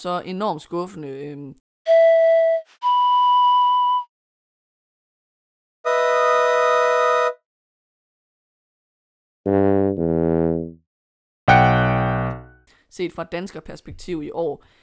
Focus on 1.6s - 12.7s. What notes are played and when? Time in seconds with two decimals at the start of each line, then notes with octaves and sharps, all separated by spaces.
1.87 E5
2.83 B5
5.86 B4 D#5 E5 D#6
9.46 G2
9.98 E2
11.48 B1 F#5 G5 F#6 C#7